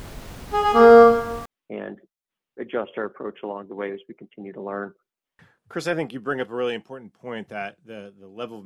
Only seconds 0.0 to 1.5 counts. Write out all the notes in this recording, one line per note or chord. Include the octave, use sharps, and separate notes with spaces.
G#4
G#4
A#3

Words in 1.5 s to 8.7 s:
and adjust our approach along the way as we continue to learn. Chris, I think you bring up a really important point that the the level of